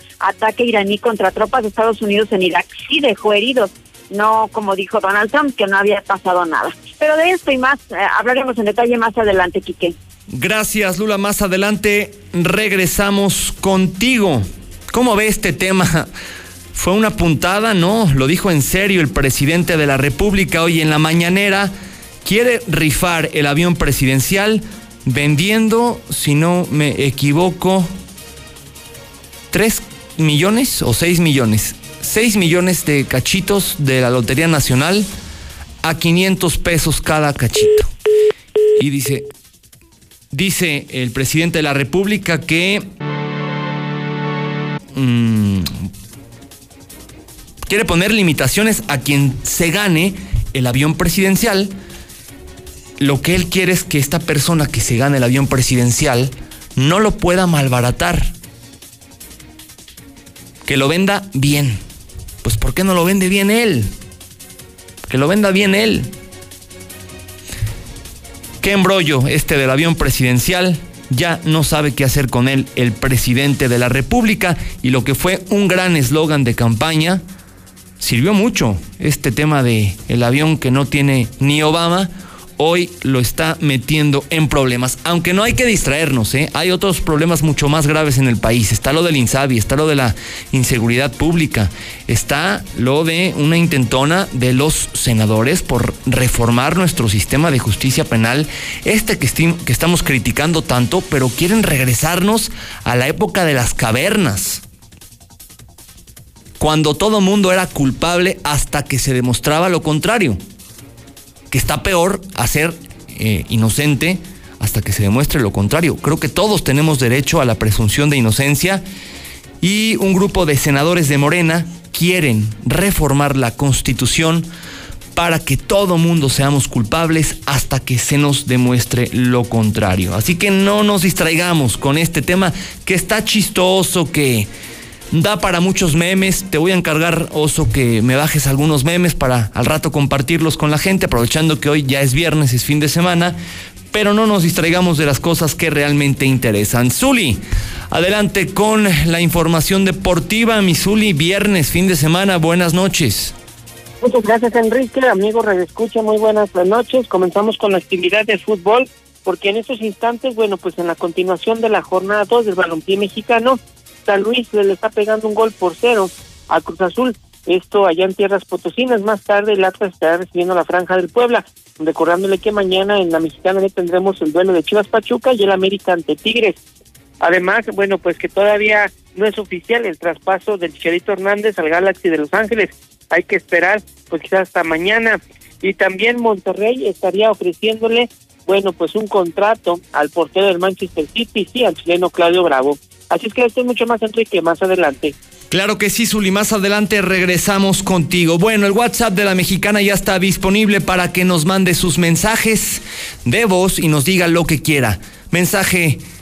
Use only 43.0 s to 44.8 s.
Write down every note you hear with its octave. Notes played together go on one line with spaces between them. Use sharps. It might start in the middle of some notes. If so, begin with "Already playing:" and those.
Already playing: D3 F#3 A3
C5
C5
C#5
C5
C#5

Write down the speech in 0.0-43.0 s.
Ataque iraní contra tropas de Estados Unidos en Irak. Sí dejó heridos. No, como dijo Donald Trump, que no había pasado nada. Pero de esto y más eh, hablaremos en detalle más adelante, Quique. Gracias, Lula. Más adelante regresamos contigo. ¿Cómo ve este tema? ¿Fue una puntada? No, lo dijo en serio el presidente de la República hoy en la mañanera. Quiere rifar el avión presidencial vendiendo, si no me equivoco, 3 millones o 6 millones. 6 millones de cachitos de la Lotería Nacional a 500 pesos cada cachito. Y dice, Dice el presidente de la República que